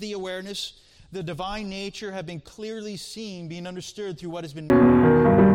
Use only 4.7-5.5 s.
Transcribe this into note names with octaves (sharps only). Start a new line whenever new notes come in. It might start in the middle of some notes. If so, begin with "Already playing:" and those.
Already playing: D#2 B2 C#4
E2
D#3
G2
G3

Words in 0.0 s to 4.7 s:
the awareness, the divine nature have been clearly seen, being understood through what has been